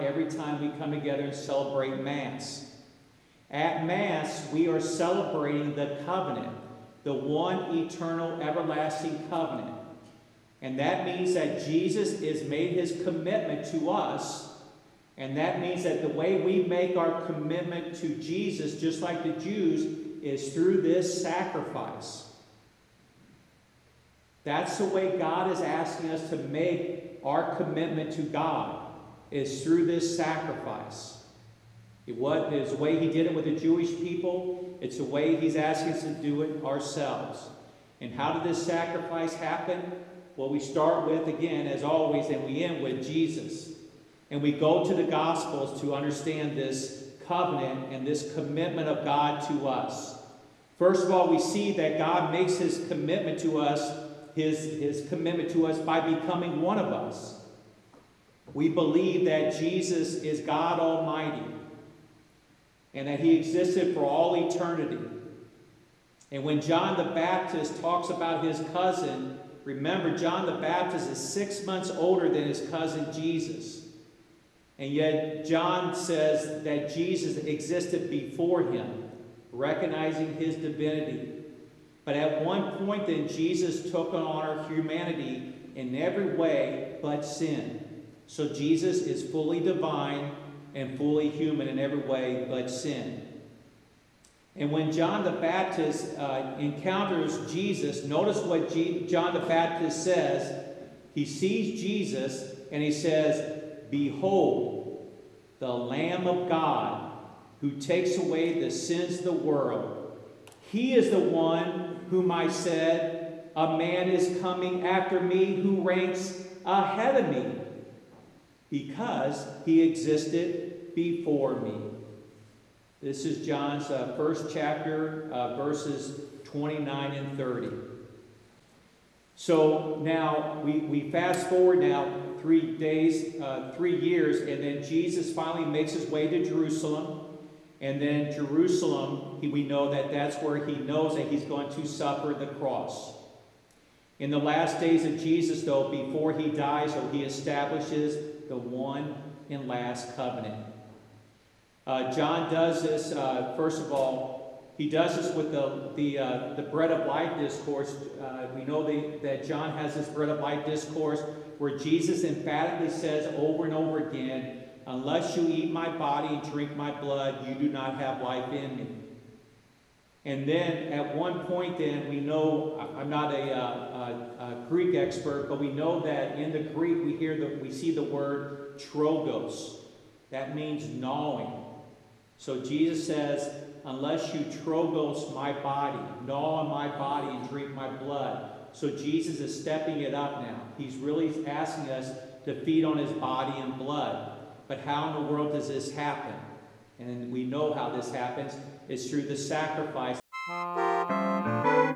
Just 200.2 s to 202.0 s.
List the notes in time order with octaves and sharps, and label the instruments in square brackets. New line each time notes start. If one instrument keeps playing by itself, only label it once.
[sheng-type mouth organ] C6 E6
[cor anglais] F3
[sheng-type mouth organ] F4 G4 A#4
[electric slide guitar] G3 C#4 C5 [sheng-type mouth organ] E5
[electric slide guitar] A#2 A3 [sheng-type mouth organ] D4
[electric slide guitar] D#3 C4 C#4 [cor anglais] A4 [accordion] B4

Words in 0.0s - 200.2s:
every time we come together and celebrate Mass. At Mass, we are celebrating the covenant, the one eternal, everlasting covenant. And that means that Jesus has made his commitment to us and that means that the way we make our commitment to Jesus, just like the Jews, is through this sacrifice. That's the way God is asking us to make our commitment to God. is through this sacrifice. It was it's the way he did it with the Jewish people. It's the way he's asking us to do it ourselves. And how did this sacrifice happen? Well, we start with, again, as always, and we end with Jesus. And we go to the Gospels to understand this covenant and this commitment of God to us. First of all, we see that God makes his commitment to us, his, his commitment to us by becoming one of us. We believe that Jesus is God Almighty and that he existed for all eternity. And when John the Baptist talks about his cousin, remember, John the Baptist is six months older than his cousin Jesus. And yet, John says that Jesus existed before him, recognizing his divinity. But at one point, then, Jesus took on our humanity in every way but sin. So Jesus is fully divine and fully human in every way but sin. And when John the Baptist uh, encounters Jesus, notice what G- John the Baptist says. He sees Jesus and he says, Behold, the Lamb of God who takes away the sins of the world. He is the one whom I said, A man is coming after me who ranks ahead of me because he existed before me. This is John's uh, first chapter, uh, verses 29 and 30. So now we, we fast forward now three days, uh, three years, and then Jesus finally makes his way to Jerusalem. And then Jerusalem, he, we know that that's where he knows that he's going to suffer the cross. In the last days of Jesus, though, before he dies, so he establishes the one and last covenant. Uh, John does this, uh, first of all, he does this with the, the, uh, the bread of life discourse. Uh, we know the, that John has this bread of life discourse where Jesus emphatically says over and over again, Unless you eat my body and drink my blood, you do not have life in me. And then at one point, then we know I'm not a, uh, a, a, Greek expert, but we know that in the Greek we hear that we see the word trogos. That means gnawing. So Jesus says, Unless you trogos my body, gnaw on my body and drink my blood. So Jesus is stepping it up now. He's really asking us to feed on his body and blood. But how in the world does this happen? And we know how this happens. It's through the sacrifice,